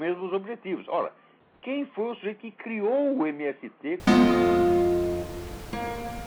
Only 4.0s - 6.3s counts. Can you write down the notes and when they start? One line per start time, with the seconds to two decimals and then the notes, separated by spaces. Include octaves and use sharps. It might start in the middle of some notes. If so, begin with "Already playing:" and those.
4.07 F2 G#3 B3 F4 D#5
5.73 A#3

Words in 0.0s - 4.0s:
mesmos objetivos. Ora, quem foi o sujeito que criou o MST